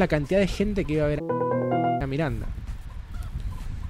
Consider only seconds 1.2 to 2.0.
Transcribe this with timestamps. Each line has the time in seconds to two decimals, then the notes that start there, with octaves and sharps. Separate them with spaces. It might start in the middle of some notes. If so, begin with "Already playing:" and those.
Already playing: E3
1.29 B2 B4
1.40 B4
1.51 B2 C5
1.61 C5
1.71 E3 F5
1.84 F5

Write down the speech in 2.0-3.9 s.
a Miranda.